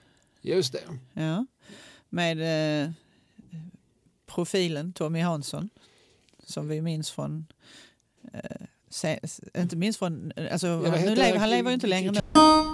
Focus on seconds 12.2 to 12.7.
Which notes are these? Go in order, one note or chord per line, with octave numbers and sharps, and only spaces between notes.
D#4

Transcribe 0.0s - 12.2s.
Just det. Ja. Med eh, profilen Tommy Hansson som vi minns från eh, Se, inte minst från, alltså, ja, nu lever, han lever ju inte längre nu.